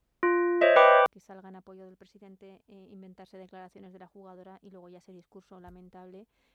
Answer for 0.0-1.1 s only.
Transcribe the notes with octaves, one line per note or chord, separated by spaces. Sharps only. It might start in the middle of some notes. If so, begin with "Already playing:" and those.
F4
C5 C#5 D#5 E5
B4 G5 B5 D6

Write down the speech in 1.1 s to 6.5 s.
que salga en apoyo del presidente, inventarse declaraciones de la jugadora y luego ya ese discurso lamentable